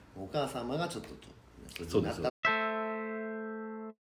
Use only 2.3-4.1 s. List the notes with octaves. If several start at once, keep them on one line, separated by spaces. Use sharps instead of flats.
A3 A4 C5 E5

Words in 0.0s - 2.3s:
お母様がちょっとちょそそうなったと。